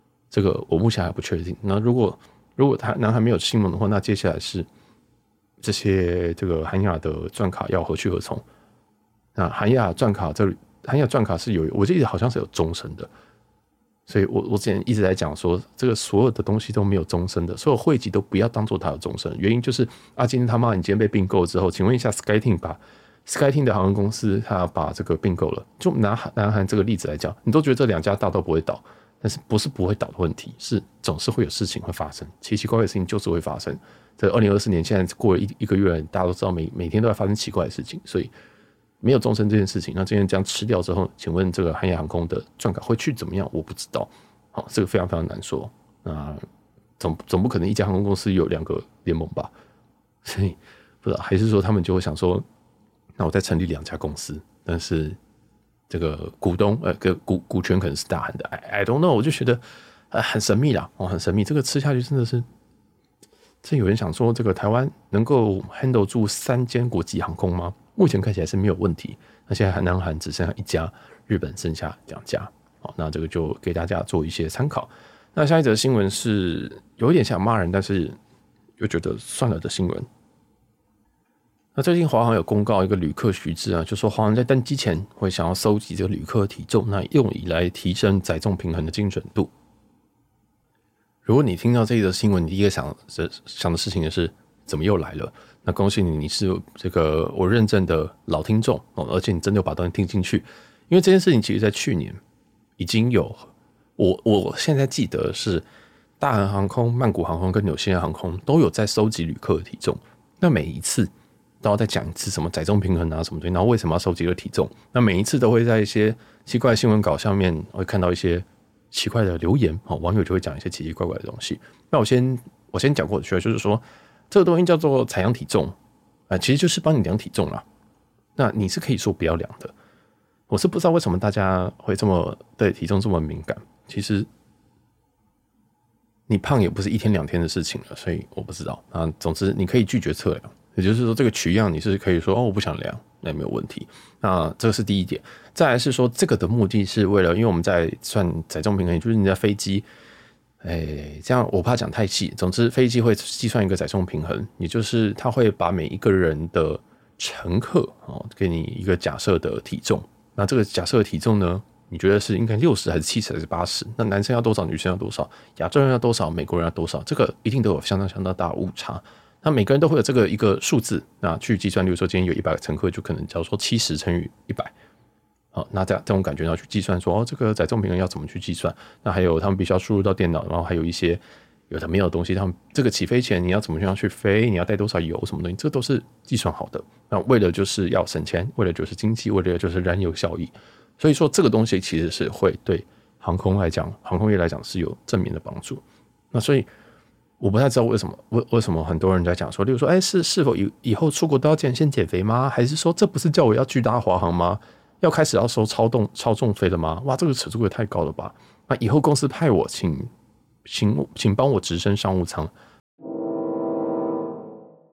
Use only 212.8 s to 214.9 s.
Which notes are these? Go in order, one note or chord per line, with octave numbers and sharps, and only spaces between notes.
A2 C3 D#3 E3 G#3 B3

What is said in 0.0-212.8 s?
这个我目前还不确定。那如果如果他南韩没有新盟的话，那接下来是这些这个韩亚的钻卡要何去何从？那韩亚钻卡这里，韩亚钻卡是有，我记得好像是有终身的。所以我我之前一直在讲说，这个所有的东西都没有终身的，所有汇集都不要当做它有终身。原因就是啊，今天他妈你今天被并购之后，请问一下，SkyTeam 把 SkyTeam 的航空公司，他把这个并购了，就拿南韩这个例子来讲，你都觉得这两家大都不会倒，但是不是不会倒的问题，是总是会有事情会发生，奇奇怪怪的事情就是会发生。在二零二四年现在过了一一个月，大家都知道每每天都在发生奇怪的事情，所以。没有终身这件事情，那今天这样吃掉之后，请问这个韩亚航空的钻卡会去怎么样？我不知道。好，这个非常非常难说。那总总不可能一家航空公司有两个联盟吧？所以不知道，还是说他们就会想说，那我再成立两家公司，但是这个股东呃，个股股权可能是大韩的。I I don't know，我就觉得 呃很神秘啦，哦，很神秘。这个吃下去真的是，这有人想说，这个台湾能够 handle 住三间国际航空吗？目前看起来是没有问题。那现在南韩只剩下一家，日本剩下两家。好，那这个就给大家做一些参考。那下一则新闻是有点想骂人，但是又觉得算了的新闻。那最近华航有公告一个旅客须知啊，就说华航在登机前会想要收集这个旅客体重，那用以来提升载重平衡的精准度。如果你听到这一则新闻，你第一个想的想的事情是怎么又来了？那恭喜你，你是这个我认证的老听众哦，而且你真的有把东西听进去。因为这件事情其实，在去年已经有，我我现在记得是大韩航空、曼谷航空跟纽西兰航空都有在收集旅客的体重。那每一次然后再讲一次什么载重平衡啊什么东西，然后为什么要收集个体重？那每一次都会在一些奇怪的新闻稿下面会看到一些奇怪的留言哦，网友就会讲一些奇奇怪怪的东西。那我先我先讲过去，就是说。这个东西叫做采样体重，啊，其实就是帮你量体重啦。那你是可以说不要量的，我是不知道为什么大家会这么对体重这么敏感。其实你胖也不是一天两天的事情了，所以我不知道啊。总之你可以拒绝测量，也就是说这个取样你是可以说哦，我不想量，那也没有问题。那这是第一点。再来是说这个的目的是为了，因为我们在算载重平衡，就是你在飞机。哎，这样我怕讲太细。总之，飞机会计算一个载重平衡，也就是它会把每一个人的乘客哦，给你一个假设的体重。那这个假设的体重呢，你觉得是应该六十还是七十还是八十？那男生要多少？女生要多少？亚洲人要多少？美国人要多少？这个一定都有相当相当大的误差。那每个人都会有这个一个数字，那去计算。例如说，今天有一百个乘客，就可能假如说七十乘以一百。好，那这样这种感觉要去计算说哦，这个载重平衡要怎么去计算？那还有他们必须要输入到电脑，然后还有一些有的没有的东西。他们这个起飞前你要怎么样去飞？你要带多少油？什么东西？这都是计算好的。那为了就是要省钱，为了就是经济，为了就是燃油效益。所以说这个东西其实是会对航空来讲，航空业来讲是有正面的帮助。那所以我不太知道为什么为为什么很多人在讲说，例如说，哎，是是否以以后出国都要先先减肥吗？还是说这不是叫我要去搭华航吗？要开始要收超重超重费了吗？哇，这个尺度也太高了吧！那以后公司派我，请请请帮我直升商务舱。